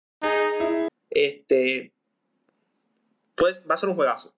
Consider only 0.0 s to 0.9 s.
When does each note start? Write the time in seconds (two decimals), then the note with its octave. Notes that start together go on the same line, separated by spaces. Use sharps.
0.23 D#4 G#4
0.60 E4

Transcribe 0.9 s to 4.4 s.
Este. Pues va a ser un juegazo.